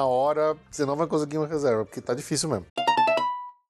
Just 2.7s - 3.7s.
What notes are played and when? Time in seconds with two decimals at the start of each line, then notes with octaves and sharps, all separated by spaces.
2.78 F5
2.87 A#5
2.97 A5
3.07 E5
3.17 B5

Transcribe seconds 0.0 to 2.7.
hora, você não vai conseguir uma reserva, porque tá difícil mesmo.